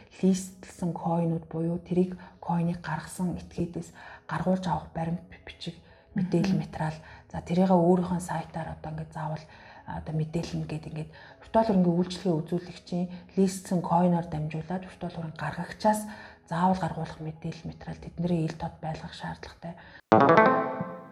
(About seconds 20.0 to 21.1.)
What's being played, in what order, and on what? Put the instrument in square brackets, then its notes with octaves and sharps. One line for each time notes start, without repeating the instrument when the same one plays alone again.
[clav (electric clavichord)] A2
C#3
E3
A3
C4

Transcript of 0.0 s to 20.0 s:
листлсэн койнууд буюу тэрийг койныг гаргасан этгээдээс гаргуулж авах баримт бичиг мэдээлэл материал. За тэрийг өөрийнхөө сайтаар одоо ингээд заавал одоо мэдээлнэ гэдэг ингээд виртуал хөрөнгөний үйлчлэгээ үзүүлэгчийн листсэн койноор дамжуулаад виртуал хөрөнгө гаргагчаас заавал гаргуулах мэдээлэл материал тэдний ил тод байлгах шаардлагатай.